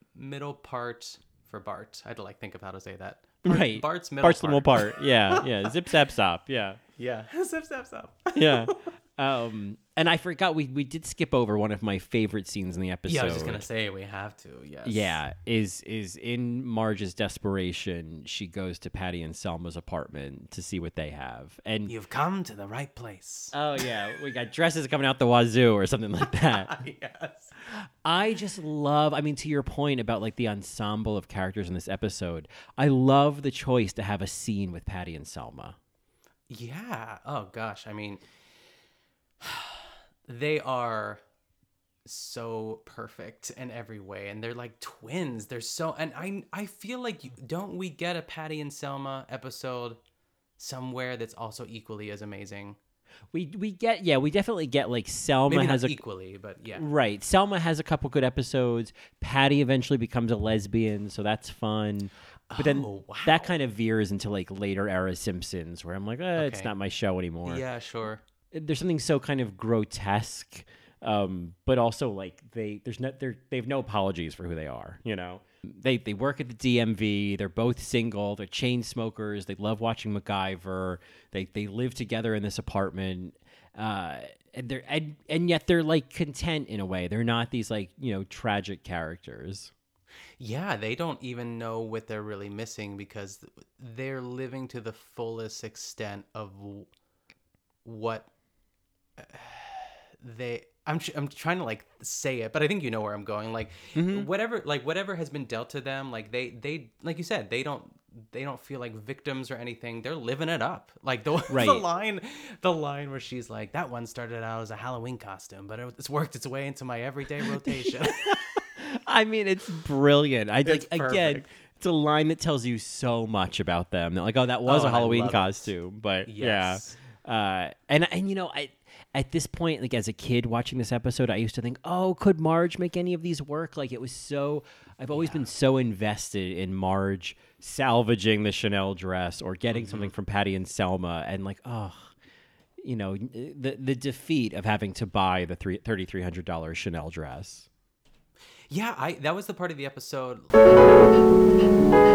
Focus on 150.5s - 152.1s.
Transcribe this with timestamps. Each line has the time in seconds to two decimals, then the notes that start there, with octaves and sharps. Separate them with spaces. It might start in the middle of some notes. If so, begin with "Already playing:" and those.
150.53 A3 A4 C#5
150.65 B2 F#4 A4
150.77 G#4 B4
150.84 F#3 A4 C#5
150.99 A3 F#4 A4
151.15 F#3
151.31 F#3
151.46 G#3
151.62 G#3
151.77 D3
151.92 G#3 G#4 B4